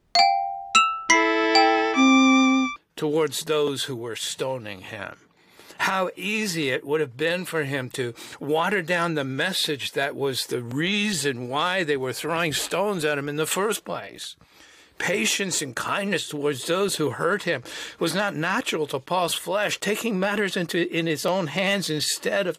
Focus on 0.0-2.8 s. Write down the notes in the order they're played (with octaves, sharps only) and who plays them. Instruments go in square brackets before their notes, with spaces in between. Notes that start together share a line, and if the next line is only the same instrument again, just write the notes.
[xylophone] F5 G5
E6 E7 F7
[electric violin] E4 A4 [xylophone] B5 B6 C7
[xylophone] G5
[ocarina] C4 [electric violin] D6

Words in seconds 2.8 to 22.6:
towards those who were stoning him. how easy it would have been for him to water down the message that was the reason why they were throwing stones at him in the first place. Patience and kindness towards those who hurt him was not natural to Paul's flesh, taking matters into in his own hands instead of